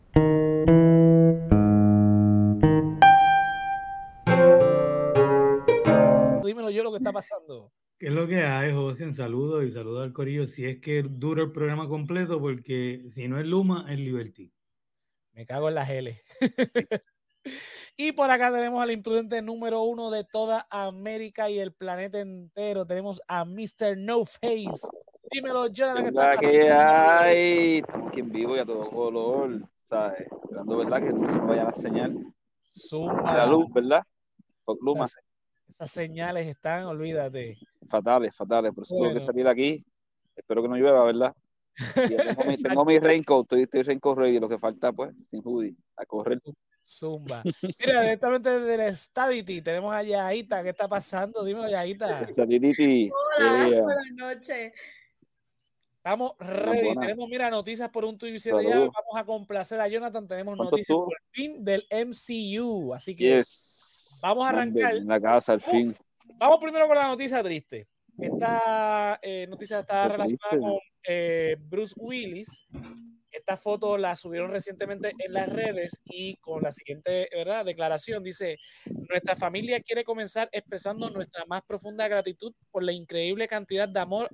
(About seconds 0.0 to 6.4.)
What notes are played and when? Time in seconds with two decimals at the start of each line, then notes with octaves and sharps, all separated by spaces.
0.16 D#3
0.68 E3
1.52 G#2
2.63 D#3
3.02 G5
4.27 F3 F#3 C4
4.60 D3
5.15 C#3
5.68 A#4
5.85 D2 C3 D#4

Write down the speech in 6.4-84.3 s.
Dímelo, Yolo, ¿qué está pasando? ¿Qué es lo que hay, José? Un saludo y saludo al Corillo. Si es que dura el programa completo, porque si no es Luma, es Liberty. Me cago en las L. y por acá tenemos al imprudente número uno de toda América y el planeta entero. Tenemos a Mr. No Face. Dímelo, Jonathan. Que hay, estamos aquí en vivo y a todo color, ¿sabes? Esperando, ¿verdad? Que no se me vaya la señal. Zumba. La luz, ¿verdad? Luma. Esas, esas señales están, olvídate. Fatales, fatales. Por eso Bueno. tengo que salir aquí. Espero que no llueva, ¿verdad? Tengo, mi, tengo mi raincoat, estoy, estoy raincoat ready. Lo que falta, pues, sin hoodie, a correr. Zumba. Mira, directamente desde el Stadity tenemos a Yaita. ¿Qué está pasando? Dímelo, Yaita. Stability. Hola, buenas noches. Estamos ready. buenas. Tenemos, mira, noticias por un tuit ya. Saludos. Vamos a complacer a Jonathan. Tenemos ¿Cuánto noticias estuvo? por fin del MCU. Así que Yes. Vamos a arrancar. En la casa, al fin. vamos primero con la noticia triste. Esta eh, noticia está relacionada con eh, Bruce Willis. Esta foto la subieron recientemente en las redes y con la siguiente ¿verdad? declaración dice, nuestra familia quiere comenzar expresando nuestra más profunda gratitud por la increíble cantidad de amor,